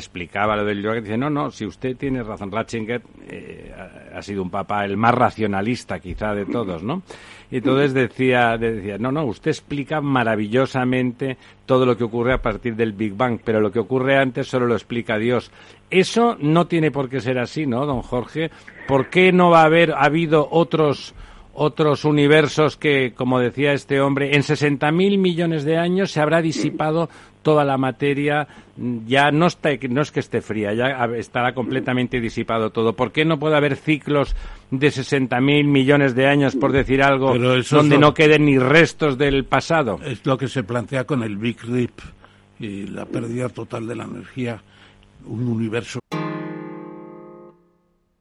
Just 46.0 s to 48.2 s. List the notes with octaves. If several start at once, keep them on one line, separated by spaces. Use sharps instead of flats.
D#3 F3 G#3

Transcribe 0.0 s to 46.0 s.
explicaba lo del yoga, dice, no, no, si usted tiene razón, Ratzinger eh, ha sido un papá el más racionalista quizá de todos, ¿no? Y entonces decía, decía, no, no, usted explica maravillosamente todo lo que ocurre a partir del Big Bang, pero lo que ocurre antes solo lo explica Dios. Eso no tiene por qué ser así, ¿no, don Jorge? ¿Por qué no va a haber habido otros otros universos que, como decía este hombre, en 60.000 millones de años se habrá disipado toda la materia, ya no, está, no es que esté fría, ya estará completamente disipado todo. ¿Por qué no puede haber ciclos de 60.000 millones de años, por decir algo, donde no queden ni restos del pasado? Es lo que se plantea con el Big Rip y la pérdida total de la energía un universo